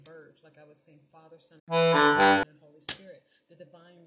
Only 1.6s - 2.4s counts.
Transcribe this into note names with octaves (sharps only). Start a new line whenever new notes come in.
E3
D3
G2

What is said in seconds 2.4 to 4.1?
and holy spirit. The divine